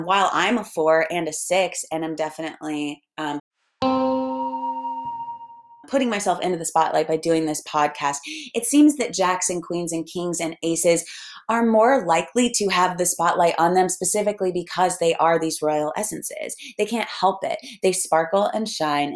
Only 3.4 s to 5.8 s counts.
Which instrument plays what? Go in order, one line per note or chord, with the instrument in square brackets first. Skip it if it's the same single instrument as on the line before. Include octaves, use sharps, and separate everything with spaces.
[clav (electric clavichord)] C4 [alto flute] A#5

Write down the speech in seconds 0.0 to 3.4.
while I'm a four and a six, and I'm definitely um,